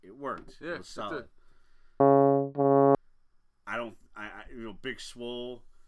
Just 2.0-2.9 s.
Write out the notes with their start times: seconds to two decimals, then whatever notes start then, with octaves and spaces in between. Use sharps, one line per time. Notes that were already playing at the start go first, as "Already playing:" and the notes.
Already playing: C#3
2.58 C#3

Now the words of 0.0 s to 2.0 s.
It worked. Yeah, it was solid. did.